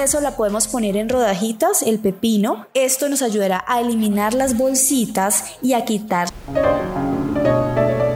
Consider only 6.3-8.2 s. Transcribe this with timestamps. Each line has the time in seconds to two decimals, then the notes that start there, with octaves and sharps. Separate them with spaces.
6.48 C#3
6.55 C#5 D#5
6.63 D#2 C5 D5
6.80 F#3
6.96 C#3
7.12 D2
7.28 D2
7.35 D5
7.44 B2 C#5 D#5
7.60 B2
7.76 A3 D5 E5
7.89 A3 C#5
8.00 D5